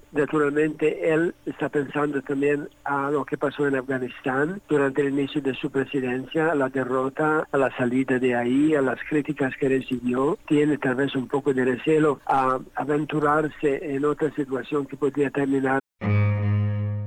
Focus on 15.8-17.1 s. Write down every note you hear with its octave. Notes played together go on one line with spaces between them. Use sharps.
G#2
G#2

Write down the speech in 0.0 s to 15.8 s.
Naturalmente, él está pensando también a lo que pasó en Afganistán durante el inicio de su presidencia, a la derrota, a la salida de ahí, a las críticas que recibió. Tiene tal vez un poco de recelo a aventurarse en otra situación que podría terminar